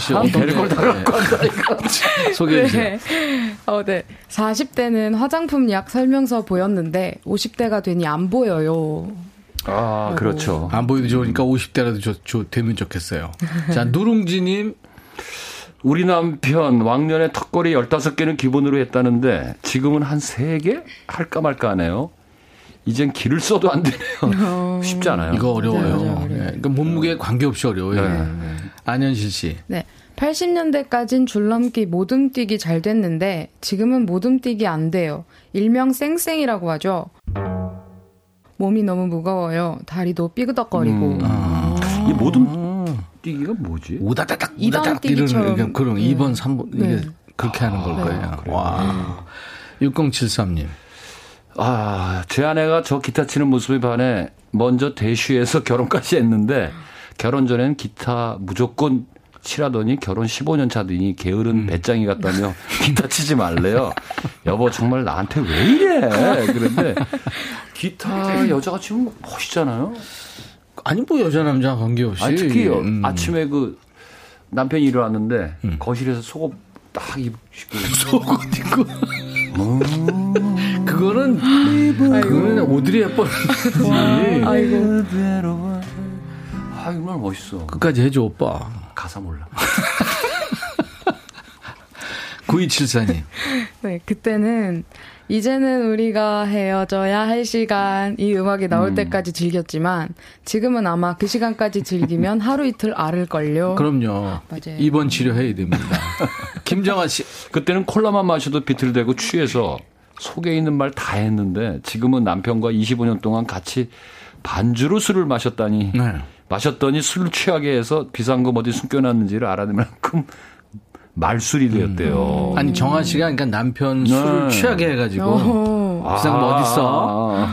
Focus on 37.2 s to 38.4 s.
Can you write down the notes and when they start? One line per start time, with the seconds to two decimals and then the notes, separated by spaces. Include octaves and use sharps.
37.27 F#2
37.35 G2
37.45 F#2